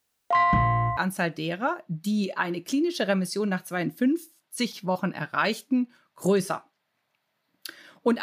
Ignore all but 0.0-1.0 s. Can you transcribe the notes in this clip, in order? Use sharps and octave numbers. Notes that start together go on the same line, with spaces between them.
F5 C6 B6
A#1